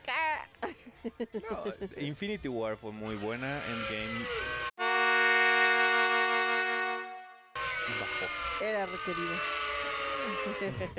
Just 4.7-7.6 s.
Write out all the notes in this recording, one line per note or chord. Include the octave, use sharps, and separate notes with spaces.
A#3 F#4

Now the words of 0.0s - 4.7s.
"Ah". No, Infinity War fue muy buena, Endgame